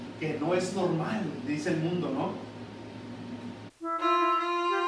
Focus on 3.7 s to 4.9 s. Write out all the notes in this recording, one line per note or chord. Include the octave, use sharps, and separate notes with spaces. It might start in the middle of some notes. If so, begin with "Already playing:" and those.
E4
E4 F4
E4
F4
G4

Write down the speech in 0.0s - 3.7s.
que no es normal, dice el mundo, ¿no?